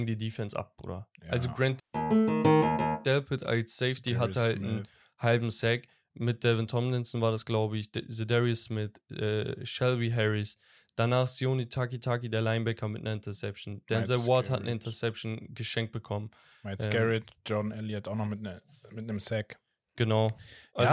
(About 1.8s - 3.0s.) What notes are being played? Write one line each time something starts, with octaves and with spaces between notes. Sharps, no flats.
D#2
A3
D#3
D#3
D#2
D#2